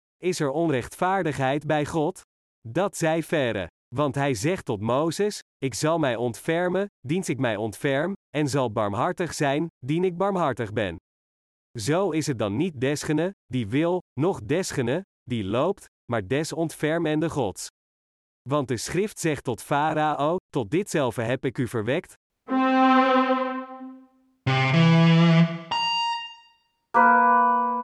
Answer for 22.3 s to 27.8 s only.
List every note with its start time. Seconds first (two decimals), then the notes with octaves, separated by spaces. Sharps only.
22.50 C4
24.47 C3
24.74 E3
25.72 A#5
26.94 A#3 B4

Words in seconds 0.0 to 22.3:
Is er onrechtvaardigheid bij God? Dat zij verre. Want hij zegt tot Mozes: Ik zal mij ontfermen, diens ik mij ontferm, en zal barmhartig zijn, dien ik barmhartig ben. Zo is het dan niet desgene, die wil, noch desgene, die loopt, maar des ontfermende Gods. Want de schrift zegt tot Farao: Tot ditzelfde heb ik u verwekt,